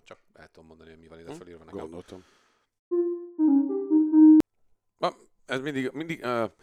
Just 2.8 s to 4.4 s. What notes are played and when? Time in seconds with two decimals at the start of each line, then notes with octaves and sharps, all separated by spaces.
2.91 F4
3.38 D#4
3.48 C#4
3.69 G4
3.90 D#4
4.12 D#4